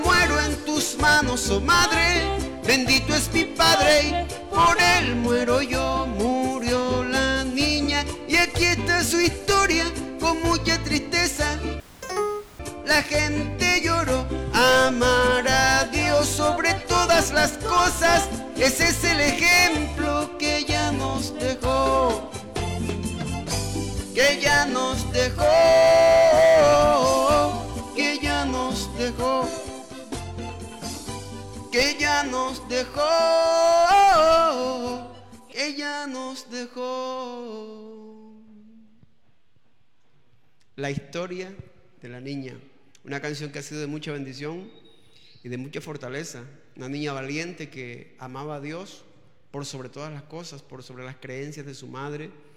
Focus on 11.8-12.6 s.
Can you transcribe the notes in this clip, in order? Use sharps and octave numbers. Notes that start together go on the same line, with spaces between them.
C5
F#4
G#4